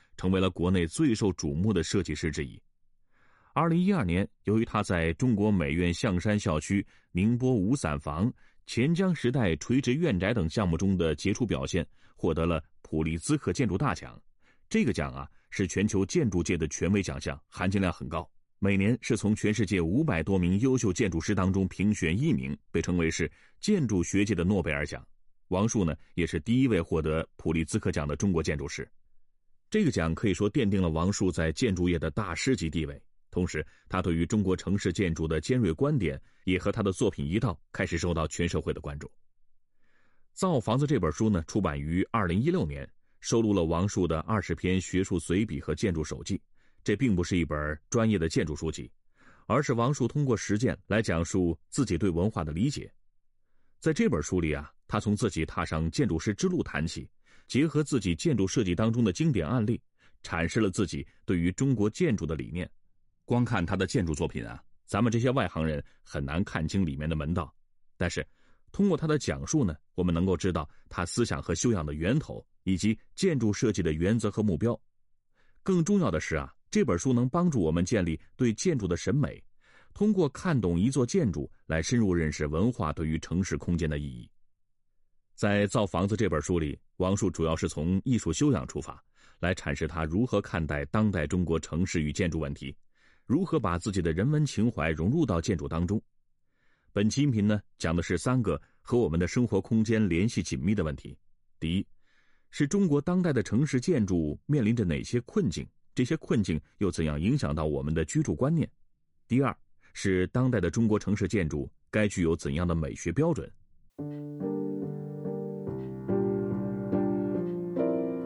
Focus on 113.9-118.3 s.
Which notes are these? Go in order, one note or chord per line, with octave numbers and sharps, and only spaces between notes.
D3
G3 A#3 D4
D3
G3 A#3 D4
C2
A#2 G3 D4 G4
C2
A#2 G3 D4 G4
F3
C4 E4 A#4 D5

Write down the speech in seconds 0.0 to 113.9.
成为了国内最受瞩目的设计师之一。二零一二年，由于他在中国美院象山校区、宁波五散房、钱江时代垂直院宅等项目中的杰出表现，获得了普利兹克建筑大奖。这个奖啊，是全球建筑界的权威奖项，含金量很高。每年是从全世界五百多名优秀建筑师当中评选一名，被称为是建筑学界的诺贝尔奖。王树呢，也是第一位获得普利兹克奖的中国建筑师。这个奖可以说奠定了王树在建筑业的大师级地位。同时，他对于中国城市建筑的尖锐观点，也和他的作品一道，开始受到全社会的关注。《造房子》这本书呢，出版于二零一六年，收录了王树的二十篇学术随笔和建筑手记。这并不是一本专业的建筑书籍，而是王树通过实践来讲述自己对文化的理解。在这本书里啊。他从自己踏上建筑师之路谈起，结合自己建筑设计当中的经典案例，阐释了自己对于中国建筑的理念。光看他的建筑作品啊，咱们这些外行人很难看清里面的门道。但是，通过他的讲述呢，我们能够知道他思想和修养的源头，以及建筑设计的原则和目标。更重要的是啊，这本书能帮助我们建立对建筑的审美，通过看懂一座建筑来深入认识文化对于城市空间的意义。在《造房子》这本书里，王树主要是从艺术修养出发，来阐释他如何看待当代中国城市与建筑问题，如何把自己的人文情怀融入到建筑当中。本期音频呢，讲的是三个和我们的生活空间联系紧密的问题：第一，是中国当代的城市建筑面临着哪些困境？这些困境又怎样影响到我们的居住观念？第二，是当代的中国城市建筑该具有怎样的美学标准？